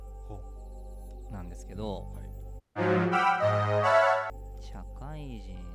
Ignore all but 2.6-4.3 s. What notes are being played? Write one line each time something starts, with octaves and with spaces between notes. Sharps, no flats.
G#2 F3 F#3
F#5 G5 B5 D6 E6 F6
G#2 D#5
C#5 E5 F#5 A5 B5 F6